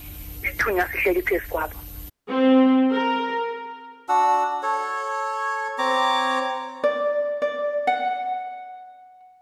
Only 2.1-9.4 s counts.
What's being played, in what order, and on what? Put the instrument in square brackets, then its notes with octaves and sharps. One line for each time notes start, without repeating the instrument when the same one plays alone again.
[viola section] C4
A#4
[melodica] D4 F#4 F#5 E6
A4 C#5
C4 C#5 A#5 D6
[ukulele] D5
D5
F#5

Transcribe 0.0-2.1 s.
Isithunywa sihleli phezu kwabo.